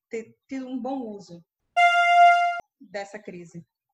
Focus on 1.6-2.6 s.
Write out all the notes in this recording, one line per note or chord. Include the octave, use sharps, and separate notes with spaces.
F5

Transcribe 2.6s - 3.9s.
dessa crise.